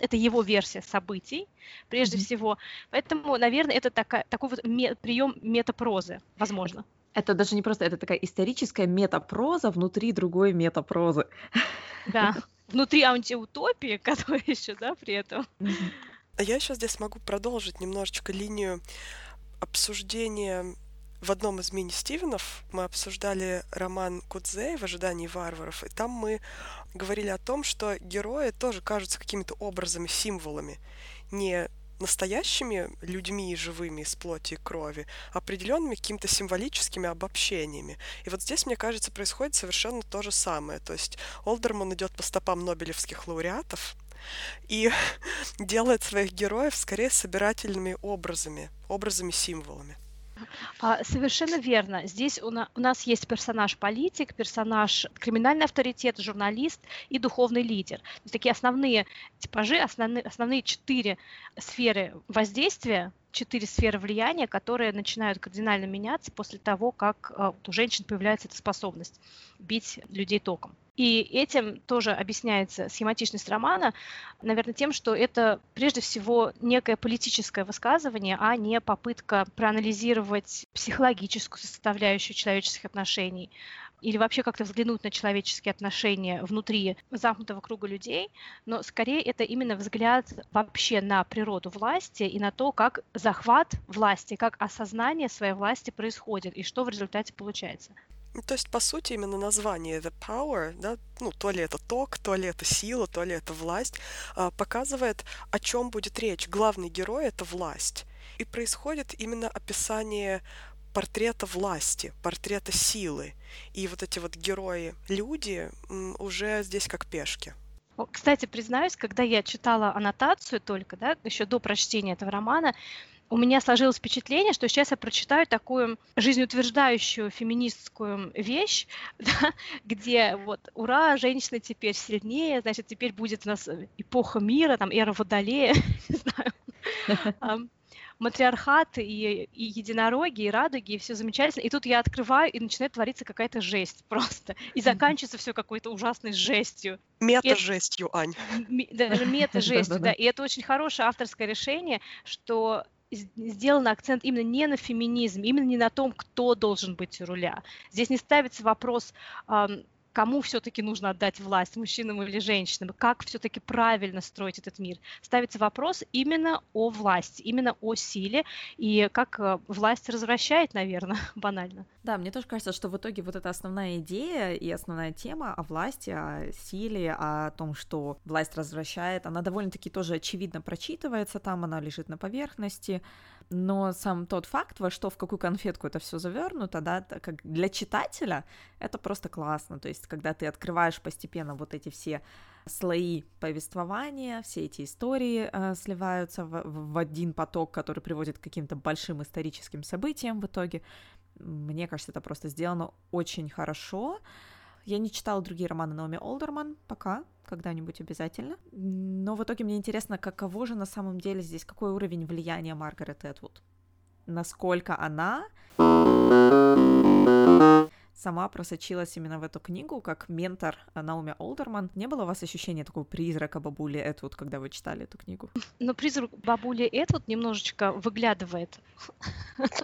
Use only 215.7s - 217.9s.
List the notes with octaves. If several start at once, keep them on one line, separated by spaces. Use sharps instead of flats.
E2
B1
B2
C#3
C2
G1
B2
F2
D#3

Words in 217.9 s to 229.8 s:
сама просочилась именно в эту книгу, как ментор Науми Олдерман. Не было у вас ощущения такого призрака бабули Этвуд, когда вы читали эту книгу? Но призрак бабули Этвуд немножечко выглядывает